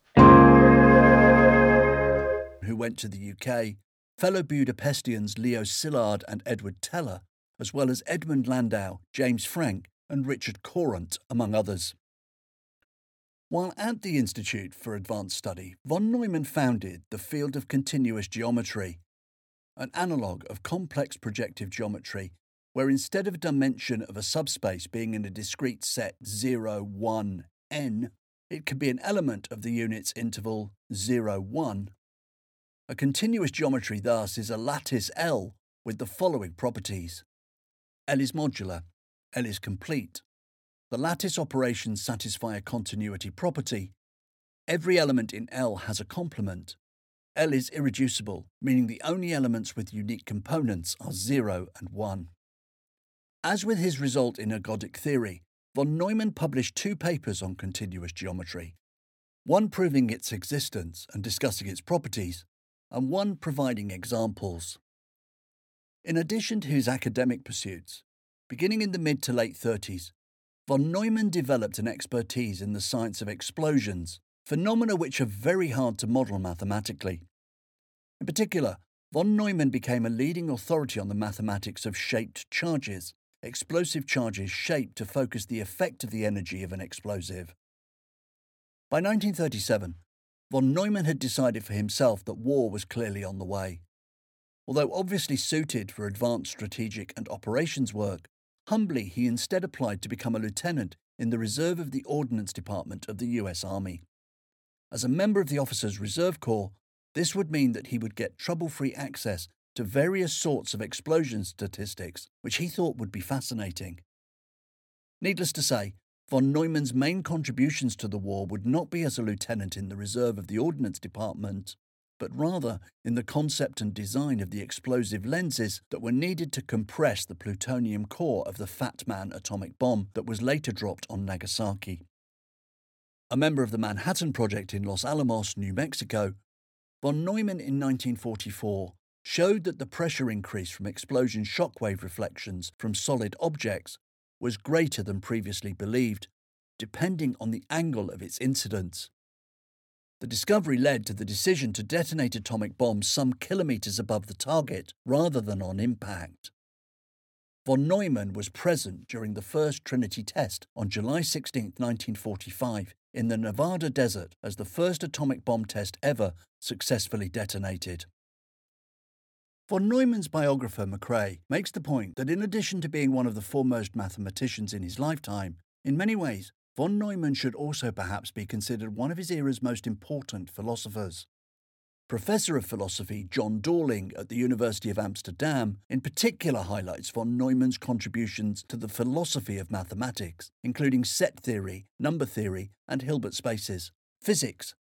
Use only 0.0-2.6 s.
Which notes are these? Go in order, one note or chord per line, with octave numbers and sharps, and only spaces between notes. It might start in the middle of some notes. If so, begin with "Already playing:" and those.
C#2 A#3 G#4 C5 D#5 C6